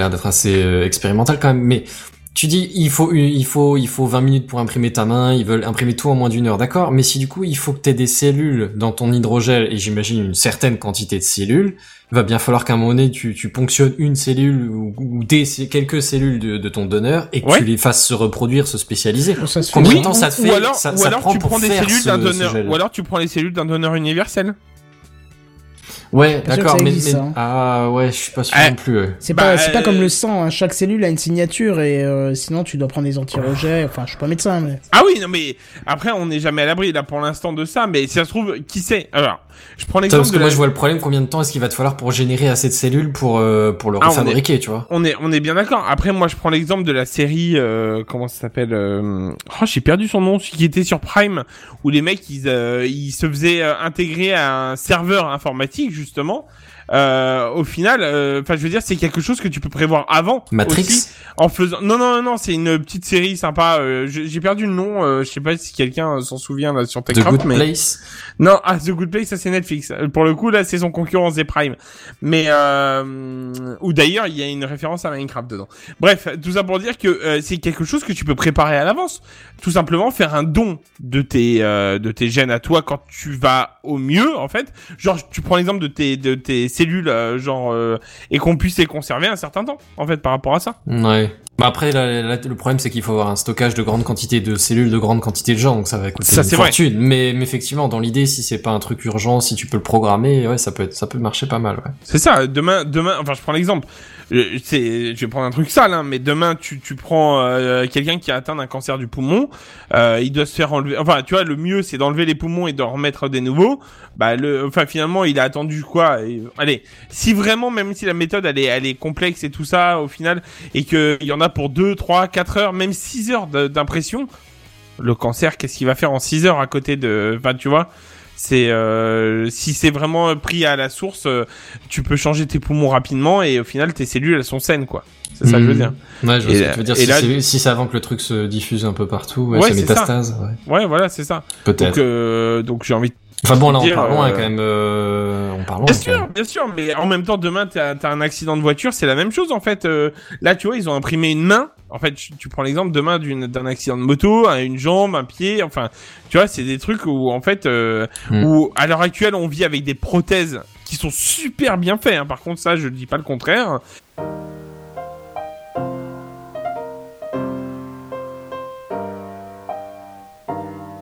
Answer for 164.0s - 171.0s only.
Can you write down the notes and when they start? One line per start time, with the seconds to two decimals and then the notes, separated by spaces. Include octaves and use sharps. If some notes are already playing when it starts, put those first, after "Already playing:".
164.18 D#2 D#3 G3 A#4 D#5
164.96 C5 F5
165.36 D#5 G5
165.75 C2 C3 F3 C5 F5
166.55 D#5
166.65 F5
166.76 A#4 D#5
167.22 D#5
167.33 F2 C3 G3 C5
168.12 C5
168.52 C5
168.90 G2 G3 A#4 D#5
169.69 D#5 G5
170.48 G2 D#3 G3 F5 A#5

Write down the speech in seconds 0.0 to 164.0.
l'air d'être assez euh, expérimental quand même. Mais tu dis, il faut, il faut, il faut 20 minutes pour imprimer ta main. Ils veulent imprimer tout en moins d'une heure, d'accord Mais si du coup, il faut que tu aies des cellules dans ton hydrogel et j'imagine une certaine quantité de cellules, il va bien falloir qu'à un moment donné, tu, tu ponctionnes une cellule ou, ou des quelques cellules de, de ton donneur et que Ouais. tu les fasses se reproduire, se spécialiser. Ça se fait Combien de Oui, temps ça te ou fait alors, ça, ou ça alors prend tu prends des cellules ce- d'un donneur, ou alors tu prends les cellules d'un donneur universel. Ouais, d'accord, mais, existe, mais- ça, hein. ah ouais, je suis pas sûr Eh, non plus. ouais. C'est Bah, pas, c'est pas euh, comme le sang, hein. chaque cellule a une signature et euh, sinon tu dois prendre des anti-rejets. Enfin, je suis pas médecin, mais. Ah oui, non mais après on n'est jamais à l'abri là pour l'instant de ça, mais si ça se trouve, qui sait? Alors, je prends l'exemple Parce de que moi la- je vois le problème, combien de temps est-ce qu'il va te falloir pour générer assez de cellules pour euh, pour le Ah, refabriquer, tu vois On est, on est bien d'accord. Après, moi, je prends l'exemple de la série, euh, comment ça s'appelle euh, Oh, j'ai perdu son nom, celui qui était sur Prime, où les mecs, ils, euh, ils se faisaient euh, intégrer à un serveur informatique, justement. Euh, au final, euh, enfin, je veux dire, c'est quelque chose que tu peux prévoir avant. Matrix aussi, en faisant. Non, non, non, non, c'est une petite série sympa. euh, j'ai perdu le nom. euh, je sais pas si quelqu'un s'en souvient là sur The TechCraft, Good mais. Place Non, ah, The Good Place, ça c'est Netflix. Pour le coup, là, c'est son concurrent The Prime. Mais euh, ou d'ailleurs, il y a une référence à Minecraft dedans. Bref, tout ça pour dire que euh, c'est quelque chose que tu peux préparer à l'avance. Tout simplement, faire un don de tes euh, de tes gènes à toi quand tu vas au mieux, en fait. Genre, tu prends l'exemple de tes de tes cellules, euh, genre euh, et qu'on puisse les conserver un certain temps, en fait, par rapport à ça. Ouais. Bah après, le problème, c'est qu'il faut avoir un stockage de grande quantité de cellules, de grande quantité de gens, donc ça va coûter Ça, une vrai. fortune. Mais, mais effectivement, dans l'idée, si c'est pas un truc urgent, si tu peux le programmer, ouais, ça peut être, ça peut marcher pas mal, ouais. C'est ça. Demain, demain. Enfin, je prends l'exemple. Euh, je vais prendre un truc sale, hein, mais demain, tu, tu prends euh, quelqu'un qui a atteint d'un cancer du poumon. Euh, il doit se faire enlever. Enfin, tu vois, le mieux, c'est d'enlever les poumons et d'en remettre des nouveaux. Bah, le. Enfin, finalement, il a attendu quoi Allez, si vraiment, même si la méthode, elle est, elle est complexe et tout ça, au final, et que il y en a pour 2, 3, 4 heures, même 6 heures d'impression. Le cancer, qu'est-ce qu'il va faire en 6 heures à côté de... Enfin, tu vois? C'est euh, si c'est vraiment pris à la source, euh, tu peux changer tes poumons rapidement et au final tes cellules elles sont saines quoi. C'est ça que je veux Mhm. dire. Ouais, je vois Et ce que là- tu veux dire. Si, là- c'est- si c'est avant que le truc se diffuse un peu partout, ouais, Ouais, ça. métastase. Ouais. Ouais, voilà, c'est ça. Peut-être. Donc, euh, donc j'ai envie de Enfin bon, là, on part loin euh, quand même. Euh, on part loin. Bien sûr, même. bien sûr, mais en même temps, demain, t'as as un accident de voiture, c'est la même chose en fait. Euh, là, tu vois, ils ont imprimé une main. En fait, tu, tu prends l'exemple demain d'une- d'un accident de moto, un- une jambe, un pied. Enfin, tu vois, c'est des trucs où en fait, euh, Mm. où à l'heure actuelle, on vit avec des prothèses qui sont super bien faits. Hein. Par contre, ça, je dis pas le contraire,